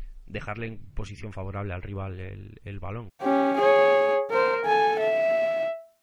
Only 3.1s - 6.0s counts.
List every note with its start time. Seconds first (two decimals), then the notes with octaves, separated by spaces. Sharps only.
3.22 C#4 G4
3.58 G#4 C#5
4.31 A#4 C5
4.66 A4 G#5
5.00 E5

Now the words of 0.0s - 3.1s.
dejarle en posición favorable al rival el, el balón.